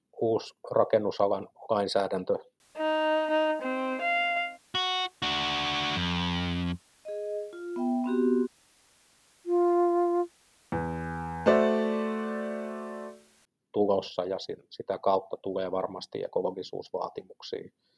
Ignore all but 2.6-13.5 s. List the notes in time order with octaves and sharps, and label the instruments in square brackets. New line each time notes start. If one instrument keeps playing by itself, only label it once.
[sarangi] D#4
D#4
C4
F5
[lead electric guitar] F#4
D4 F#4
F2
[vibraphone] G#4 D#5
F4
B3 E5 G5
B3 C4 F#4 G4
[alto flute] F4
[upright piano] E2
A3 F#4 C5 D5 E5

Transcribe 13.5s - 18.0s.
tulossa ja sitä kautta tulee varmasti ekologisuusvaatimuksia,